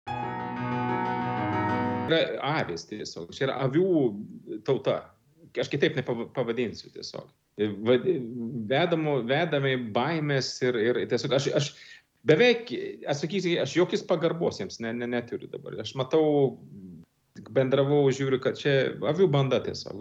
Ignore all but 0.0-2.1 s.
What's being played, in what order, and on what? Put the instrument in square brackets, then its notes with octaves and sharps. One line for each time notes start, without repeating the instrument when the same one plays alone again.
[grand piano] B2 G#5
F#3
B3
B2
B2
F#3
B3
B2
G#2
F#3
B3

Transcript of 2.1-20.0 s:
yra avis tiesiog, čia yra avių tauta, aš kitaip nepavadinsiu tiesiog vedamo, vedami baimės ir, ir tiesiog aš, aš beveik, aš sakysiu, aš jokios pagarbos jiems ne, ne, neturiu dabar. Aš matau, bendravau, žiūriu, kad čia avių banda tiesiog,